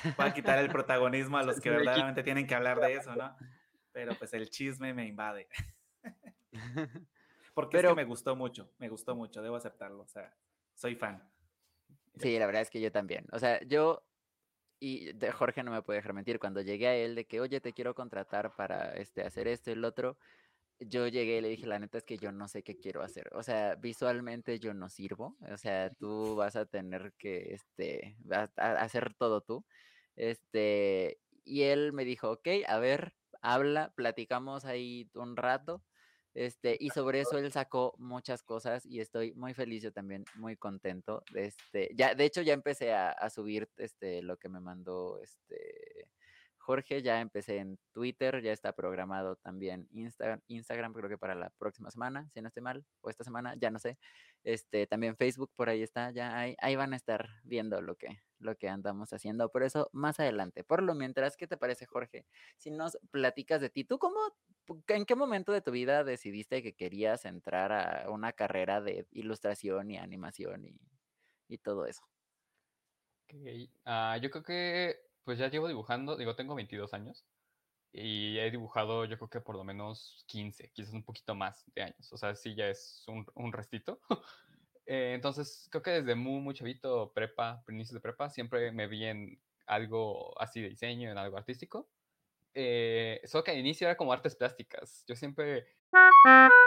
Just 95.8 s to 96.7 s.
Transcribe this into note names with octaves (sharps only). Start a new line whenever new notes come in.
F#4
C#6
C4
B4